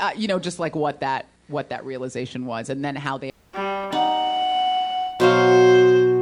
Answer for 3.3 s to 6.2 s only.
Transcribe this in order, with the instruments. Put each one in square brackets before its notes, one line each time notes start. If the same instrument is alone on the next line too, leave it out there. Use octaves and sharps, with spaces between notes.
[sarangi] G3
[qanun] D#4 [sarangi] F#5
[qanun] B2 F#3 F5 [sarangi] C5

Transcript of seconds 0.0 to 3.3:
uh, you know, just like what that what that realization was, and then how they